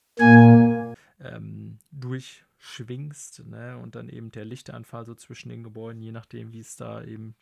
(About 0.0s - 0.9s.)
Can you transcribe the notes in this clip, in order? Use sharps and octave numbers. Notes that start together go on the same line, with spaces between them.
A#2 A#3 G#5